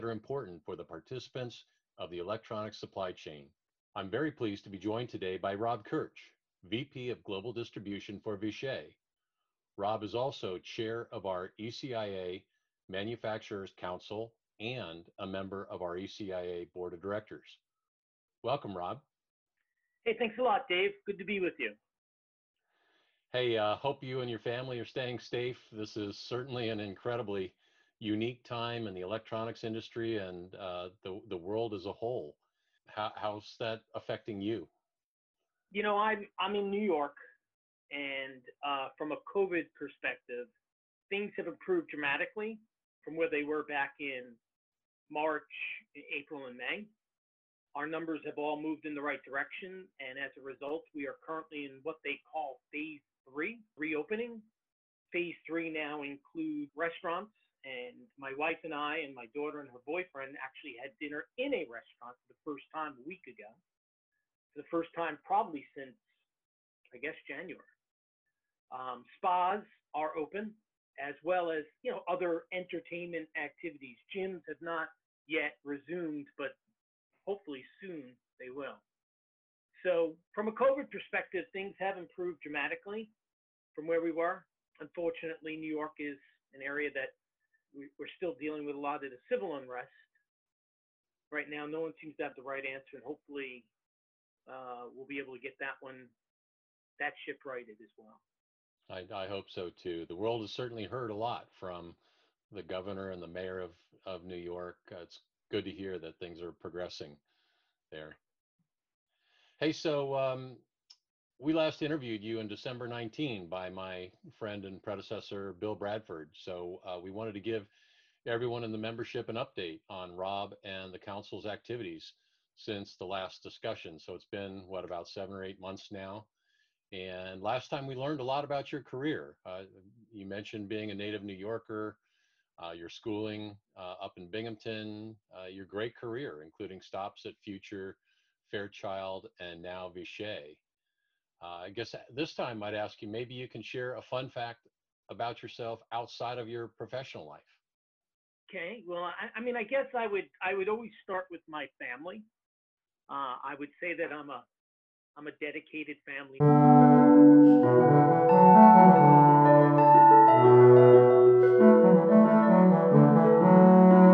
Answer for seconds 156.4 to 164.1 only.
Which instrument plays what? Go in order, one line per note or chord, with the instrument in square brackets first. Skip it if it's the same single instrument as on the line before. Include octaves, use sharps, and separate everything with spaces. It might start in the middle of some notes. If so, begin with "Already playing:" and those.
Already playing: [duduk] D3
[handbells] B3
B3
B4
D4
D4
B4
B3
[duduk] B2 [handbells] E4
[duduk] E3 [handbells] F#5
[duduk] D3
[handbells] B4
[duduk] E3
[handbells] F#5
[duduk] F#3 [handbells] A5
[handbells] F#5
[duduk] A3
[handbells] F#5
[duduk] F#3
[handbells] E4
[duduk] E3
[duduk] D3 [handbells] A5
[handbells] E4
E4
D5
D5
A5
E4
A4
[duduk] B2 [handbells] E5
[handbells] F#4
B4
E5
F#4
E5
F#4
B4
[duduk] A3 [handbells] E4
[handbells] E4
[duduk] F#3
[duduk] E3 [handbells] E4
[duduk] A3 [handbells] D5
[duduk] A3 [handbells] E4
[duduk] F#3 [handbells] D5
[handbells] D5
[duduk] E3
[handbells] D5
[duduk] D3 [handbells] A3
[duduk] E3 [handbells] A3
[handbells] A4
[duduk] F#3
[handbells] E4
A3
A3
E4